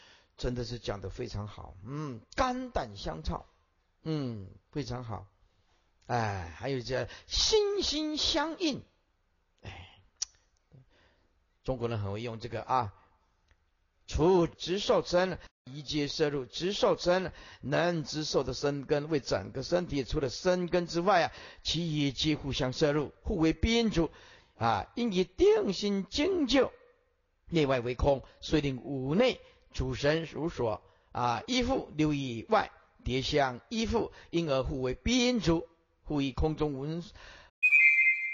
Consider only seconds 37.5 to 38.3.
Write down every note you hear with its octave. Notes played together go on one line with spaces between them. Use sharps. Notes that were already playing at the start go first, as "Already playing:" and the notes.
D#7
D7
C7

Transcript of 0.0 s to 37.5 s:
真的是讲的非常好。嗯，肝胆相照，嗯，非常好。哎，还有这心心相印，哎。中国人很会用这个啊，除直受身，一皆摄入直受身，能直受的生根为整个身体除了生根之外啊，其余皆互相摄入，互为宾主啊，应以定心精究，内外为空，遂令五内主神如所啊依附留以外叠相依附，因而互为宾主，互以空中闻。